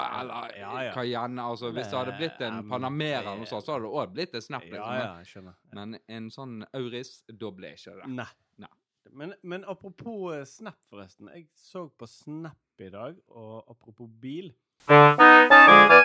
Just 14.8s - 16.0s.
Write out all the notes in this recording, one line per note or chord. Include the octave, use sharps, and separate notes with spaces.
D3
B3 D#4
C#4 D#4 A5
D3 F3 G#3 G#4 G#5 D6
E3 B3 D5 G#5 D6 F6